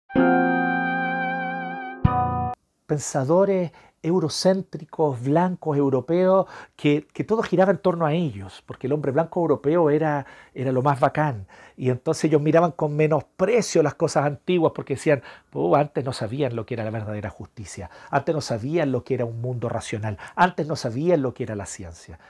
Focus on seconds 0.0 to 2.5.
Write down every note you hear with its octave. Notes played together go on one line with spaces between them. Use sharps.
F3 F#3 A#3 C4 F4 G#4 F5 G5
F2 A#2 D3 B3 D5 D#6